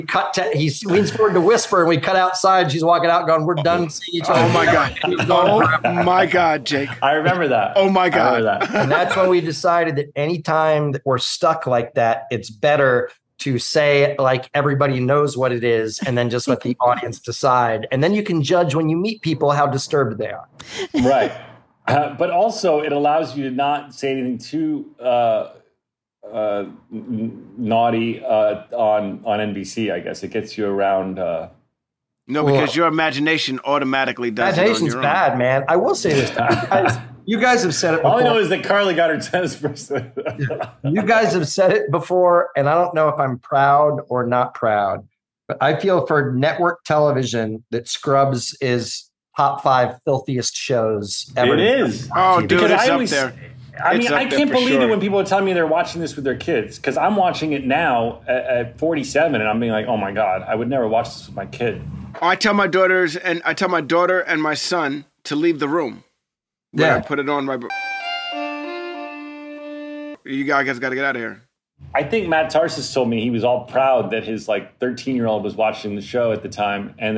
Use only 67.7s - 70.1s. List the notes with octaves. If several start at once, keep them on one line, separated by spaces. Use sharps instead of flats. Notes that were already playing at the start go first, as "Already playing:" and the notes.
Already playing: G5
F5
D4
F4
D4
D4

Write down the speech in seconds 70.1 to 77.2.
You guys got to get out of here. I think Matt Tarses told me he was all proud that his like 13 year old was watching the show at the time. And